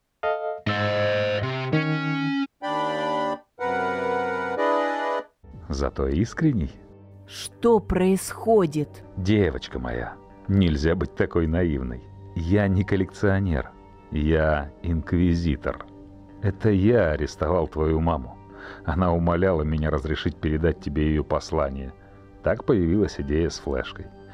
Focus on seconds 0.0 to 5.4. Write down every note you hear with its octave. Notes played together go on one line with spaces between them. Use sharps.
A4 D#5 F5
G#2 C5 D#5 E6
C3
D#3 C#4
D#2 D4 D5 G5 B5
F#2 C3 A#4 B4 F#5
D4 E4 G#4 B4 D5 D#5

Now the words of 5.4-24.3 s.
Зато искренний. Что происходит? Девочка моя, нельзя быть такой наивной. Я не коллекционер. Я инквизитор. Это я арестовал твою маму. Она умоляла меня разрешить передать тебе ее послание. Так появилась идея с флешкой.